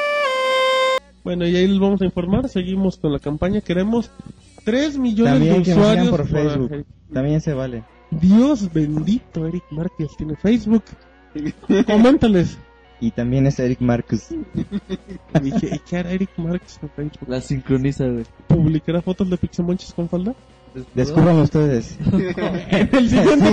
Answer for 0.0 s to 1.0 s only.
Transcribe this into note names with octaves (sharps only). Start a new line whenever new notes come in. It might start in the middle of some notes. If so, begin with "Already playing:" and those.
Already playing: D5
C5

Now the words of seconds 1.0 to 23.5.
Bueno, y ahí les vamos a informar. Seguimos con la campaña. Queremos 3 millones También de que usuarios. por Facebook. También se vale. Dios bendito, Eric Márquez tiene Facebook. Coméntales. Y también es Eric Marcus. ¿Y qué, y qué hará Eric Márquez en Facebook? La sincroniza, güey. ¿Publicará fotos de Pixemonchis con falda? Descubran ustedes. En el siguiente.